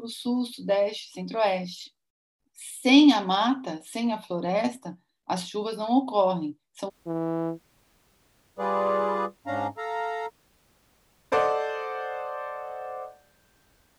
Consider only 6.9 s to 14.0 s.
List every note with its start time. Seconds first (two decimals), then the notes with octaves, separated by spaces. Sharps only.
7.07 E3
8.59 G3 F4 G#4 B4 D5
9.47 G#2 C#4 D4 F5 A#5
9.77 A4 F5 A#5
11.32 A4 C5 D5 D#5 F#5